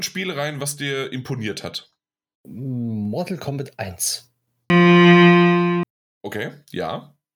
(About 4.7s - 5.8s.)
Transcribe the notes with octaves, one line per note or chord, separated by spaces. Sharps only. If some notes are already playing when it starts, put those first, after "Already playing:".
Already playing: F3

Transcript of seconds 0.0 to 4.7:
Spiel rein, was dir imponiert hat. Mortal Kombat 1.